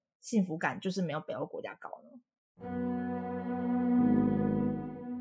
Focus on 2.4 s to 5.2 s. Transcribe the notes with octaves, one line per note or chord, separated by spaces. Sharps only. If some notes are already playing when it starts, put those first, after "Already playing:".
F#2 B3
G#1